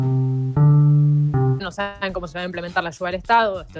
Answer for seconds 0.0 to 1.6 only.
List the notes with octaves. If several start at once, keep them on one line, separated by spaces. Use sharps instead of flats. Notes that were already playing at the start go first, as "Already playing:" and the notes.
Already playing: C3
D3
C3